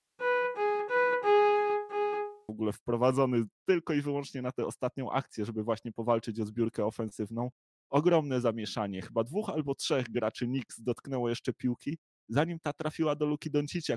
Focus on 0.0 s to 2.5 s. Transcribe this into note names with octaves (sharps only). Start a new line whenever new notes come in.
B4
G#4
B4
G#4
G#4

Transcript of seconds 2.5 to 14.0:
ogóle wprowadzony tylko i wyłącznie na tę ostatnią akcję, żeby właśnie powalczyć o zbiórkę ofensywną. Ogromne zamieszanie. Chyba dwóch albo trzech graczy Knicks dotknęło jeszcze piłki, zanim ta trafiła do Luki Doncicia,